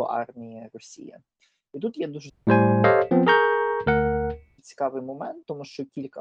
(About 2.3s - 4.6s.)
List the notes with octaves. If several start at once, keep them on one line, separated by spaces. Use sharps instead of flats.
A2 G3 C5 G#5
G4 A4 C5 C#5 D#5 F5
F3 B3 C4
G#4 A#4 A#5 C#6 G6
D2 A#4 F#5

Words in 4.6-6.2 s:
цікавий момент, тому що кілька